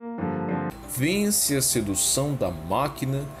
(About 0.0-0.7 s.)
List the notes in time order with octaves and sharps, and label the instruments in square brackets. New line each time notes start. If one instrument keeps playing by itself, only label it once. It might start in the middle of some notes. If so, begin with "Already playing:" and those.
Already playing: [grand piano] A#3
G2 D3 F3
D3 F3 C4